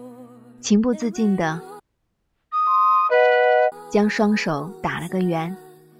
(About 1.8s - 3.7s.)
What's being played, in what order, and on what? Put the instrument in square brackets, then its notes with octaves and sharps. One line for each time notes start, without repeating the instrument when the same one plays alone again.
[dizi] D#6
[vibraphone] C6
[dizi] B4 [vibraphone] D#5 F#5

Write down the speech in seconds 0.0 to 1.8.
情不自禁的